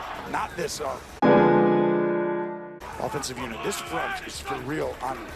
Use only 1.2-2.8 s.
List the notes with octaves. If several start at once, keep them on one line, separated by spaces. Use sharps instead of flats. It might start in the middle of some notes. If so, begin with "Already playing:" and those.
D3 F3 G#3 B3 D4 G#5